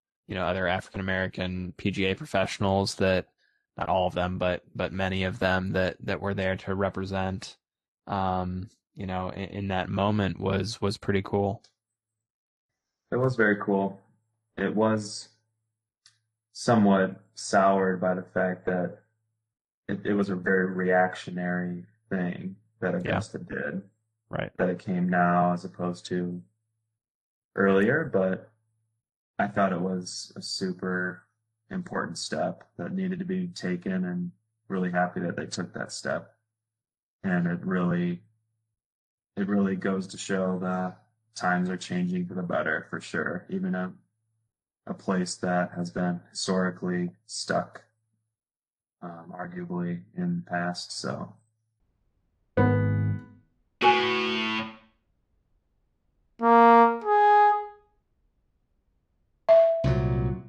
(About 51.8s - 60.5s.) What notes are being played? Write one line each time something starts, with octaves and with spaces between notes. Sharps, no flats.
G#1 G#2 B3
A2 F#4 B4 G#5
A#3
G#4
E5
C2 A#2 F#3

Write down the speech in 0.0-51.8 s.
you know other African American PGA professionals that not all of them, but but many of them that that were there to represent, um, you know, in, in that moment was was pretty cool. It was very cool. It was somewhat soured by the fact that it, it was a very reactionary thing that Augusta yeah. did. Right. That it came now as opposed to earlier, but I thought it was a super important step that needed to be taken and really happy that they took that step. And it really, it really goes to show that times are changing for the better for sure. Even a, place that has been historically stuck, um, arguably in the past. So